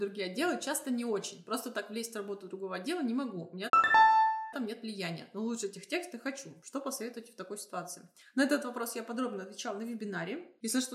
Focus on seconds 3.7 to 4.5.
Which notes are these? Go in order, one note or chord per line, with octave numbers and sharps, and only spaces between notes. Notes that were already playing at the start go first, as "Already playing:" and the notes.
E6
A6
A5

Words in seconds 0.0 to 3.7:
другие отделы, часто не очень. Просто так влезть в работу другого отдела не могу. У меня